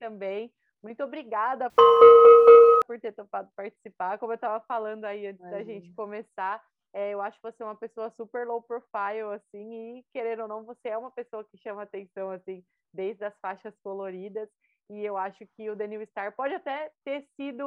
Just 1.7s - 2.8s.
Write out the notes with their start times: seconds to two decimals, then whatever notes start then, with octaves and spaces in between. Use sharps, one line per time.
1.78 A#4 C6
2.01 A#4
2.25 A#4
2.47 A#4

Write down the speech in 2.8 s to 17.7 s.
por ter topado participar. Como eu estava falando aí antes da gente começar, é, eu acho você uma pessoa super low profile, assim, e querendo ou não, você é uma pessoa que chama atenção, assim, desde as faixas coloridas. E eu acho que o The New Star pode até ter sido